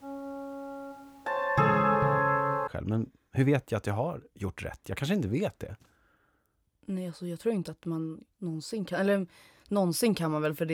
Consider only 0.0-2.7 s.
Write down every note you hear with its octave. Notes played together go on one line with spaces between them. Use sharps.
C#4
C5 C#5 G#5 A5
C#3 E3 G#3 G#4 A4
C#3